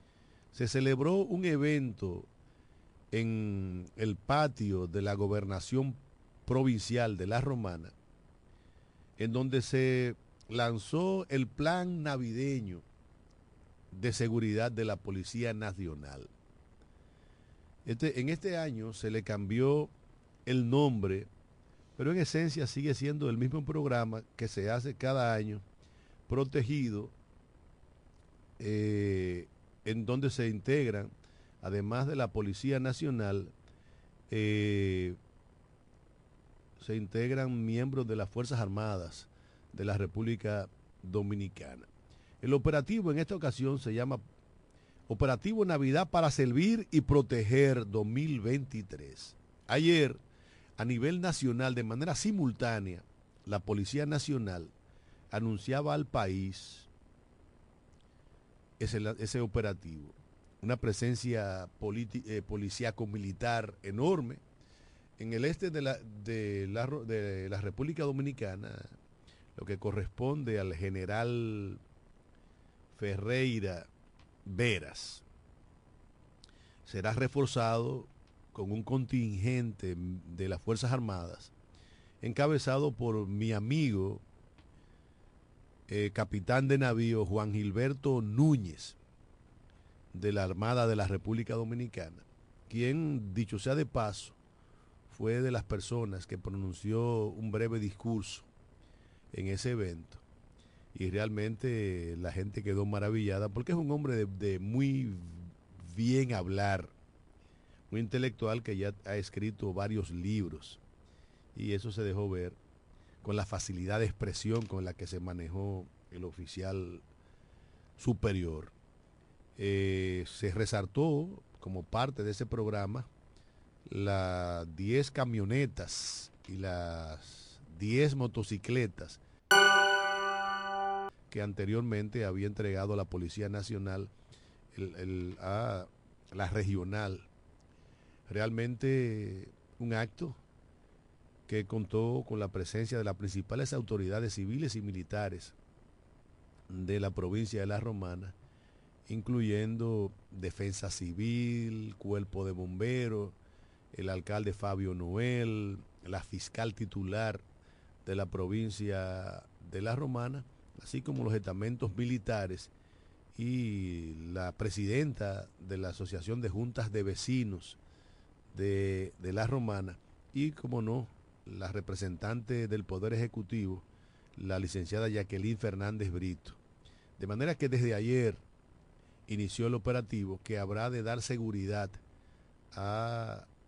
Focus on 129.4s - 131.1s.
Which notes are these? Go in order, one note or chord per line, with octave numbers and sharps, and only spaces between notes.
G3 F#6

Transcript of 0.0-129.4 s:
se celebró un evento en el patio de la gobernación provincial de La Romana, en donde se lanzó el plan navideño de seguridad de la Policía Nacional. Este, en este año se le cambió el nombre, pero en esencia sigue siendo el mismo programa que se hace cada año, protegido eh, en donde se integran, además de la Policía Nacional, eh, se integran miembros de las Fuerzas Armadas de la República Dominicana. El operativo en esta ocasión se llama Operativo Navidad para Servir y Proteger 2023. Ayer, a nivel nacional, de manera simultánea, la Policía Nacional anunciaba al país ese, operativo. Una presencia eh, policíaco militar enorme. En el este de la, de, la, de la República Dominicana, lo que corresponde al general Ferreira Veras, será reforzado con un contingente de las Fuerzas Armadas, encabezado por mi amigo eh, capitán de navío Juan Gilberto Núñez, de la Armada de la República Dominicana, quien, dicho sea de paso, fue de las personas que pronunció un breve discurso en ese evento. Y realmente la gente quedó maravillada porque es un hombre de muy bien hablar, muy intelectual que ya ha escrito varios libros. Y eso se dejó ver con la facilidad de expresión con la que se manejó el oficial superior. Eh, se resaltó como parte de ese programa las 10 camionetas y las 10 motocicletas